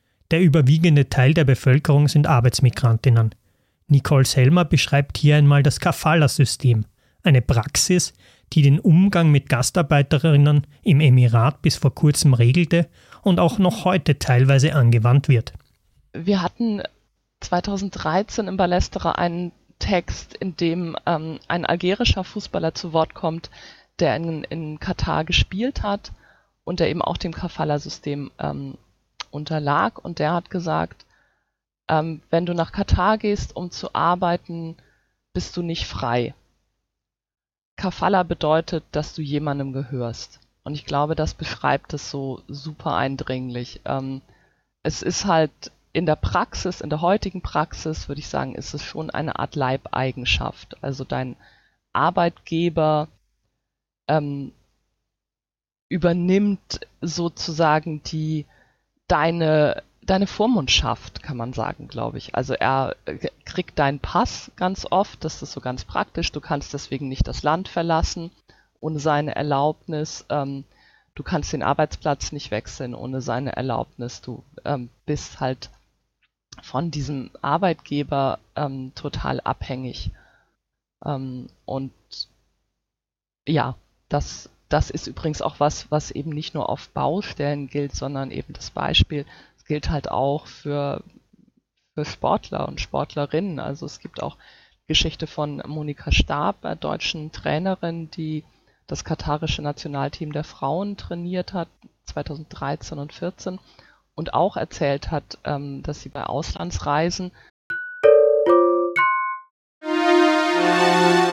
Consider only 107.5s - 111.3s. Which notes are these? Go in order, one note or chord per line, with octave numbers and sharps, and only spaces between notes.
F#6
A4 A#4 C#5 D5
F4 C5 C#5 D6
C6 F#6 C#7
D#4 F4
F3 F#4 A5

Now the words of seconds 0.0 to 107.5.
Der überwiegende Teil der Bevölkerung sind Arbeitsmigrantinnen. Nicole Selmer beschreibt hier einmal das Kafala-System, eine Praxis, die den Umgang mit Gastarbeiterinnen im Emirat bis vor kurzem regelte und auch noch heute teilweise angewandt wird. Wir hatten 2013 im Ballesterer einen Text, in dem ähm, ein algerischer Fußballer zu Wort kommt, der in, in Katar gespielt hat und der eben auch dem Kafala-System ähm, unterlag. Und der hat gesagt, ähm, wenn du nach Katar gehst, um zu arbeiten, bist du nicht frei. Kafala bedeutet, dass du jemandem gehörst. Und ich glaube, das beschreibt es so super eindringlich. Ähm, es ist halt in der Praxis, in der heutigen Praxis, würde ich sagen, ist es schon eine Art Leibeigenschaft. Also dein Arbeitgeber ähm, übernimmt sozusagen die deine deine Vormundschaft, kann man sagen, glaube ich. Also er kriegt deinen Pass ganz oft, das ist so ganz praktisch. Du kannst deswegen nicht das Land verlassen ohne seine Erlaubnis. Ähm, du kannst den Arbeitsplatz nicht wechseln ohne seine Erlaubnis. Du ähm, bist halt von diesem Arbeitgeber ähm, total abhängig. Ähm, und ja, das, das ist übrigens auch was, was eben nicht nur auf Baustellen gilt, sondern eben das Beispiel, es gilt halt auch für, für Sportler und Sportlerinnen. Also es gibt auch Geschichte von Monika Stab, einer deutschen Trainerin, die das katarische Nationalteam der Frauen trainiert hat, 2013 und 14 und auch erzählt hat, ähm, dass sie bei Auslandsreisen